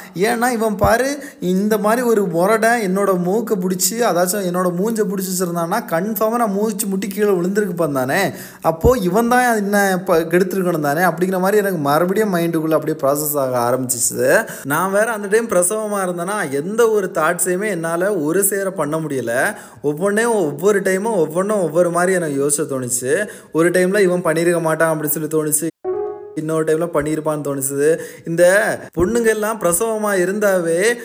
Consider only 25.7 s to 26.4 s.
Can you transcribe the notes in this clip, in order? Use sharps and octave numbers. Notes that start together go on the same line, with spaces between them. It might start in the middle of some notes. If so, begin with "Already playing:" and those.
F#4
G#4